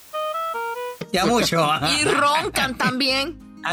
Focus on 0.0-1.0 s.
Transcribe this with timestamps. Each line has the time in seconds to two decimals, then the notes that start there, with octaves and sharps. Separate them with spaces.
0.14 D#5
0.34 E5
0.54 A#4
0.75 B4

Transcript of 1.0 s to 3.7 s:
ya mucho. Y roncan también. Ah,